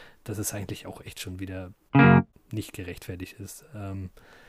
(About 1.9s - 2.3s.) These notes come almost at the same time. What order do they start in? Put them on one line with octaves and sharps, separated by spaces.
C#3 A#3 F#2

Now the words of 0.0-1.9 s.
dass es eigentlich auch echt schon wieder